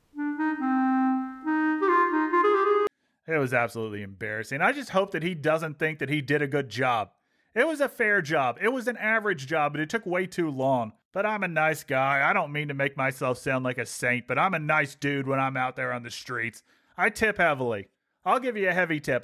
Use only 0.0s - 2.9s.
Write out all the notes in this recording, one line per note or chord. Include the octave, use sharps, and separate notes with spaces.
D4
D#4
C4
D#4
G4
F4
D#4
F4
G#4
G4
G#4